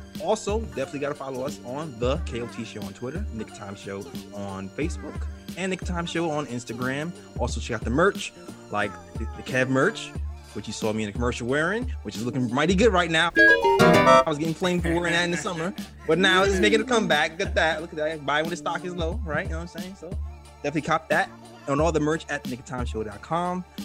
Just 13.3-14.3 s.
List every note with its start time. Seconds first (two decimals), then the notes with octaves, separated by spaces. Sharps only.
13.37 E4 A4 D#5 G#6
13.48 A#4 C#5 B5
13.62 G4 G#5 A#5
13.79 E3 F3 A#3 F#4 D#5 F6
13.94 D2 B3 G4 D5 A#6 C7 D7
14.06 C5 E5 A#5 D6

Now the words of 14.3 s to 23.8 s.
I was getting flamed for wearing that in the summer, but now it's making a comeback. Look at that. Look at that. Buy when the stock is low, right? You know what I'm saying? So definitely cop that on all the merch at nickoftimeshow.com.